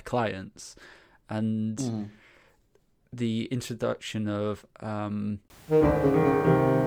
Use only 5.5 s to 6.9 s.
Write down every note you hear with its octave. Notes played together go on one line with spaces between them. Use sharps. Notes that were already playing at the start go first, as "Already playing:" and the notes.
D#3
G#1 D3
C#3
D#3
C#3
C3 D#3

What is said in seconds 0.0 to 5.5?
clients. And Mm. The introduction of um,